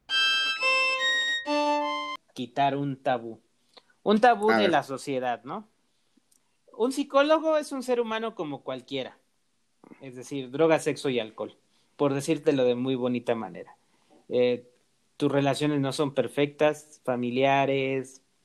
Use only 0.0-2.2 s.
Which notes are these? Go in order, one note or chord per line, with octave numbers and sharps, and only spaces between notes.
E6 G6
C5 E7
A#6
D4 A5
C6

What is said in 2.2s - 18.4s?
quitar un tabú, un tabú A de ver. la sociedad, ¿no? Un psicólogo es un ser humano como cualquiera, es decir, droga, sexo y alcohol, por decírtelo de muy bonita manera. Eh, tus relaciones no son perfectas, familiares,